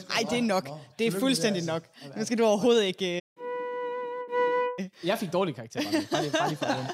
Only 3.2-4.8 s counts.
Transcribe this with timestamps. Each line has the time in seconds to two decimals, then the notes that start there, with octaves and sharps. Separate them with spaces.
3.41 B4
4.30 B4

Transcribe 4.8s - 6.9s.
Øh, Jeg fik. Bare lige, bare lige, bare lige for